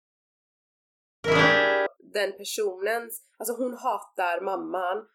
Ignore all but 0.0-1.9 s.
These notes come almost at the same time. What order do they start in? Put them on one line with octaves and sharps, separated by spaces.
A#4 E4 G#4 D4 G4